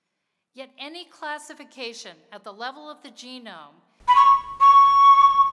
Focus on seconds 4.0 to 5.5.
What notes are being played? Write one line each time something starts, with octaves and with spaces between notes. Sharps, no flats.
B5
C#6
C#6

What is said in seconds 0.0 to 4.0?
Yet any classification at the level of the genome